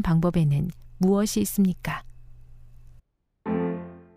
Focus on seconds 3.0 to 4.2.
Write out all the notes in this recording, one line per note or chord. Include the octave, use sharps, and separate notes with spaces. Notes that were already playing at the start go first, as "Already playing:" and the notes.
F2 F3 A3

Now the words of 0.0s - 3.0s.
방법에는 무엇이 있습니까?